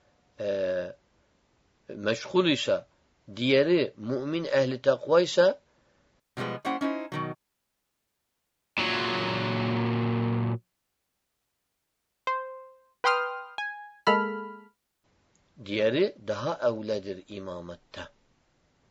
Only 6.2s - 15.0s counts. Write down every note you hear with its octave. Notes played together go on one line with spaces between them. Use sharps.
B2 F3 G3 G#3 B3
G3 A#3 C#4 E4 C5 F#5
C#4 D#4 E4 C5
B2 D#3 F#3
A#2 F#3
C5
B4 G5 C6 D#6 F6
G#5
G#3 A#3 A4 B5 F6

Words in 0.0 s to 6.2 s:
e, meşgul ise diğeri mümin ehli takva ise